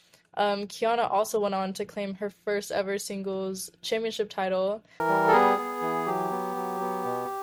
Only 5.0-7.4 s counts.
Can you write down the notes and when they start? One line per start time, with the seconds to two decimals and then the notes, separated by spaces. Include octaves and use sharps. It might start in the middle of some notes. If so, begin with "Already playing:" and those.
Already playing: E3 A#4
5.08 G3
5.28 A4
5.33 B3 G#4
5.58 B3
5.82 E3
6.06 F#3 G4
6.31 B3
6.56 F#3
6.80 B3
7.05 B2